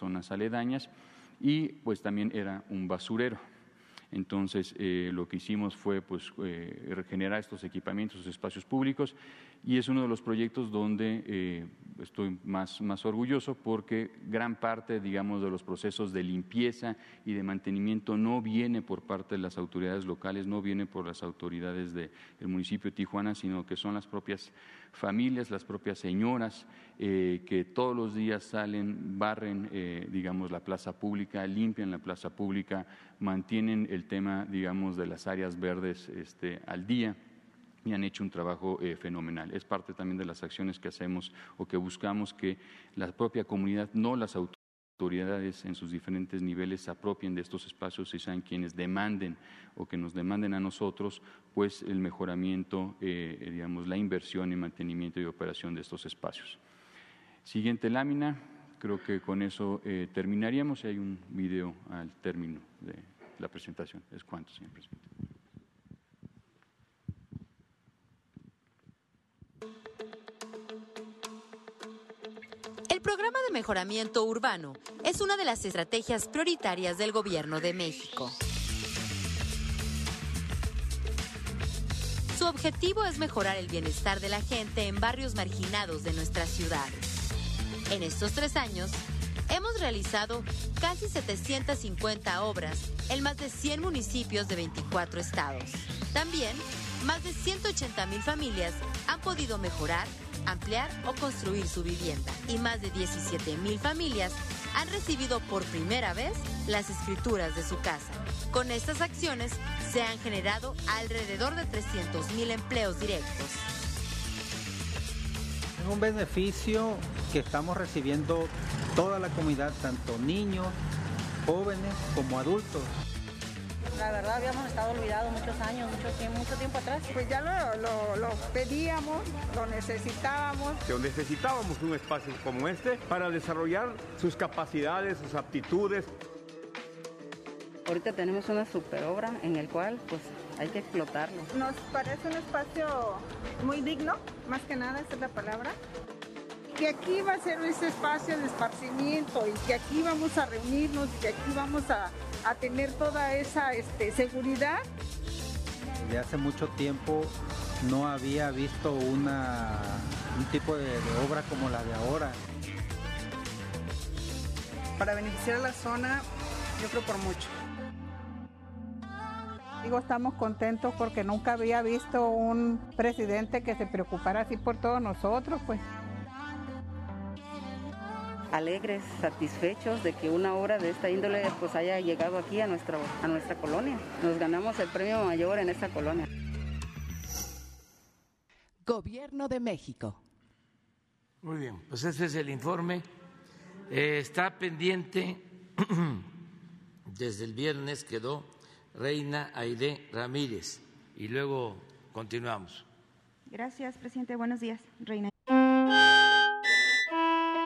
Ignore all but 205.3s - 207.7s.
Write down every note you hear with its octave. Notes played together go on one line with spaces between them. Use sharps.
C4
G#4 G6
A6 B6
E4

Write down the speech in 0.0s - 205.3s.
zonas aledañas y pues también era un basurero. Entonces, eh, lo que hicimos fue pues, eh, regenerar estos equipamientos, espacios públicos, y es uno de los proyectos donde eh, estoy más, más orgulloso porque gran parte, digamos, de los procesos de limpieza y de mantenimiento no viene por parte de las autoridades locales, no viene por las autoridades del municipio de Tijuana, sino que son las propias familias, las propias señoras eh, que todos los días salen, barren, eh, digamos, la plaza pública, limpian la plaza pública, mantienen el tema, digamos, de las áreas verdes este, al día y han hecho un trabajo eh, fenomenal. Es parte también de las acciones que hacemos o que buscamos que la propia comunidad, no las autoridades en sus diferentes niveles se apropien de estos espacios y sean quienes demanden o que nos demanden a nosotros pues el mejoramiento, eh, digamos, la inversión y mantenimiento y operación de estos espacios. Siguiente lámina, creo que con eso eh, terminaríamos. Hay un video al término de la presentación. ¿Es cuánto, señor presidente? El programa de mejoramiento urbano es una de las estrategias prioritarias del Gobierno de México. Su objetivo es mejorar el bienestar de la gente en barrios marginados de nuestra ciudad. En estos tres años, hemos realizado casi 750 obras en más de 100 municipios de 24 estados. También, más de 180 mil familias han podido mejorar, ampliar o construir su vivienda y más de 17 mil familias han recibido por primera vez las escrituras de su casa. Con estas acciones se han generado alrededor de 300 mil empleos directos. Es un beneficio que estamos recibiendo toda la comunidad, tanto niños, jóvenes como adultos. La verdad habíamos estado olvidados muchos años, mucho tiempo, mucho tiempo atrás. Pues ya lo, lo pedíamos, lo necesitábamos. Necesitábamos un espacio como este para desarrollar sus capacidades, sus aptitudes. Ahorita tenemos una super obra en el cual pues hay que explotarlo. Nos parece un espacio muy digno, más que nada, esa es la palabra. Que aquí va a ser ese espacio de esparcimiento y que aquí vamos a reunirnos y que aquí vamos a, tener toda esa este, seguridad. De hace mucho tiempo no había visto una, un tipo de obra como la de ahora. Para beneficiar a la zona, yo creo por mucho. Digo, estamos contentos porque nunca había visto un presidente que se preocupara así por todos nosotros, pues. Alegres, satisfechos de que una obra de esta índole pues haya llegado aquí a nuestra, a nuestra colonia. Nos ganamos el premio mayor en esta colonia. Gobierno de México. Muy bien, pues ese es el informe. Eh, está pendiente, desde el viernes quedó Reina Aide Ramírez. Y luego continuamos. Gracias, presidente. Buenos días. Reina